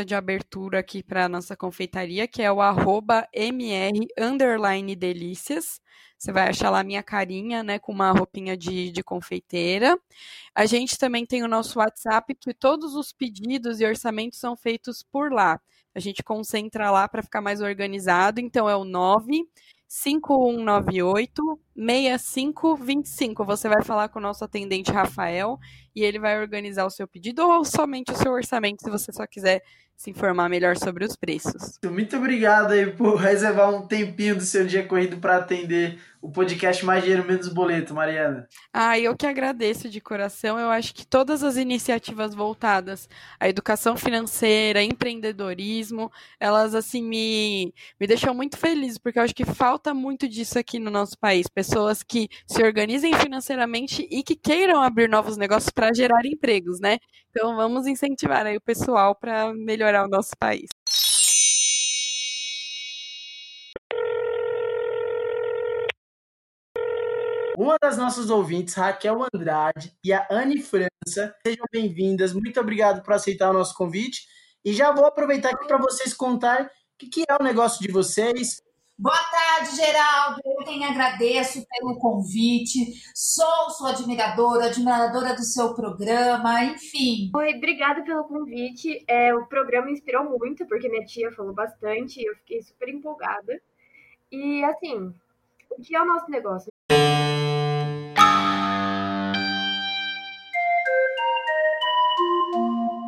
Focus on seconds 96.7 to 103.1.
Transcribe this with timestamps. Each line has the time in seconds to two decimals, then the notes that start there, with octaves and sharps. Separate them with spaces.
96.90 D3
98.18 G2 G#5 D#6 E6
99.35 G5
100.54 F5
100.86 C5
101.17 A#5
101.48 D#5
101.81 B5
102.18 F4
102.54 A#3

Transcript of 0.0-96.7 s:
de abertura aqui para nossa confeitaria, que é o arroba. Você vai achar lá minha carinha, né, com uma roupinha de, de confeiteira. A gente também tem o nosso WhatsApp, que todos os pedidos e orçamentos são feitos por lá. A gente concentra lá para ficar mais organizado, então é o 9 5198 6525. Você vai falar com o nosso atendente Rafael e ele vai organizar o seu pedido ou somente o seu orçamento, se você só quiser se informar melhor sobre os preços. Muito obrigado aí por reservar um tempinho do seu dia corrido para atender o podcast Mais Dinheiro Menos Boleto, Mariana. Ah, eu que agradeço de coração. Eu acho que todas as iniciativas voltadas à educação financeira, empreendedorismo, elas assim me, me deixam muito feliz, porque eu acho que falta muito disso aqui no nosso país. Pessoas que se organizem financeiramente e que queiram abrir novos negócios para gerar empregos, né? Então vamos incentivar aí o pessoal para melhorar o nosso país. Uma das nossas ouvintes, Raquel Andrade e a Anne França, sejam bem-vindas. Muito obrigado por aceitar o nosso convite. E já vou aproveitar aqui para vocês contar o que, que é o negócio de vocês, Boa tarde, Geraldo. Eu quem agradeço pelo convite. Sou sua admiradora, admiradora do seu programa, enfim. Oi, obrigada pelo convite. É, o programa inspirou muito, porque minha tia falou bastante e eu fiquei super empolgada. E assim, o que é o nosso negócio?